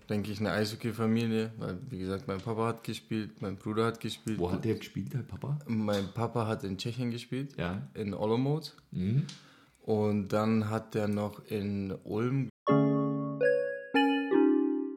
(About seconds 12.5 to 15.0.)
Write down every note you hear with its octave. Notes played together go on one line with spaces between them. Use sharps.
D3 A3 C#4 G#4 D5 C#6
B4 C#5 G#6
C#4 A#4 G#5 A6 D#7 F#7
C#4 D#4 F4 G4